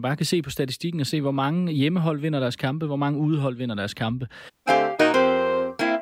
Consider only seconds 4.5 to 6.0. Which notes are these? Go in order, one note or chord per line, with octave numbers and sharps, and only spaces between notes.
D3 A3 C4 G4 F5 G#5
A#2 D#4 F#4 A#4
F2 C4 G4 A#4 C5
A#3 C4 E4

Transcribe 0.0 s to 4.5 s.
bare kan se på statistikken og se, hvor mange hjemmehold vinder deres kampe, hvor mange udehold vinder deres kampe.